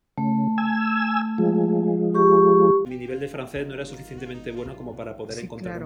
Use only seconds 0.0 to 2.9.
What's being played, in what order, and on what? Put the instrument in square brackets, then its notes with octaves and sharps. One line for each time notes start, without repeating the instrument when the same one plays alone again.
[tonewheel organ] C#3 [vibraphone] A3
[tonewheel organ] G#5 E6
F3 G#3
[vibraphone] G4 C#6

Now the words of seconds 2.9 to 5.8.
mi nivel de francés no era suficientemente bueno como para poder encontrar